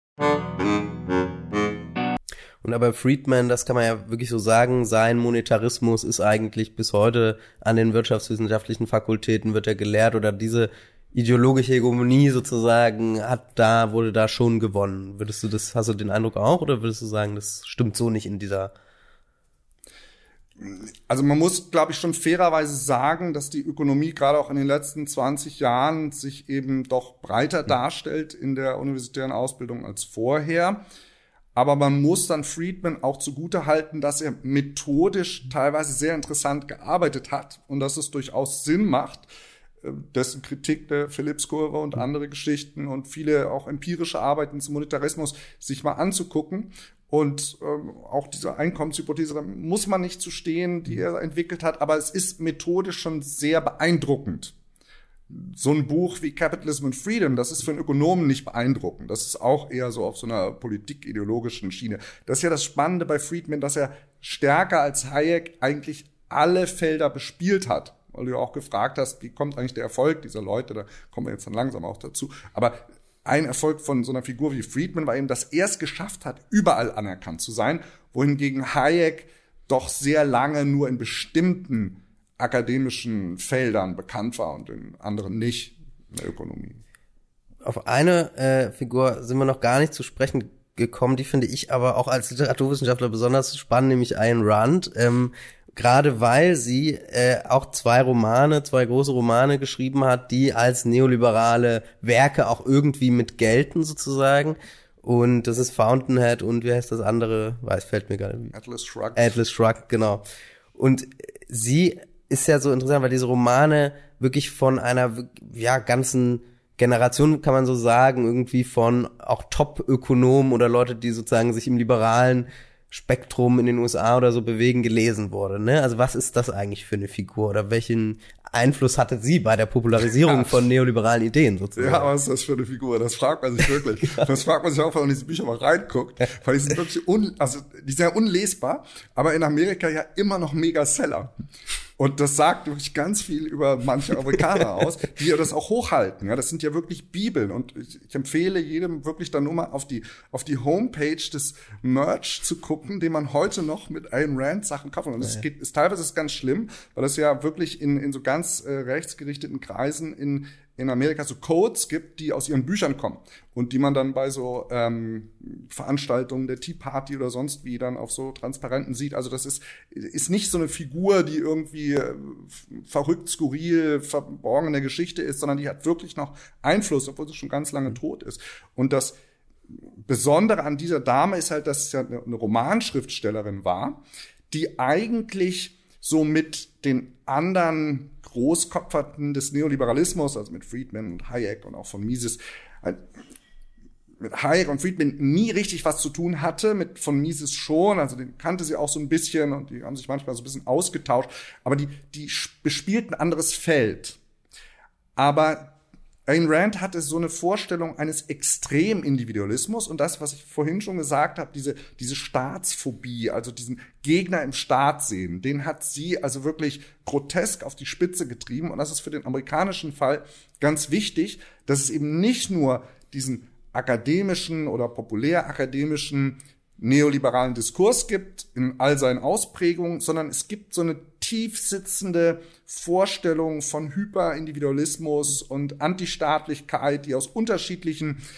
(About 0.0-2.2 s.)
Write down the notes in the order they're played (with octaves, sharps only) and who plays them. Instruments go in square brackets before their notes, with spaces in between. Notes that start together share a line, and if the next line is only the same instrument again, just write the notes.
[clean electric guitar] E2 B2 F#3 B3 [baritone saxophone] D3
[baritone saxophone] F#2
G#2
F#2
G#2
[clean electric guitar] B2 F#3 B3 D4 F#4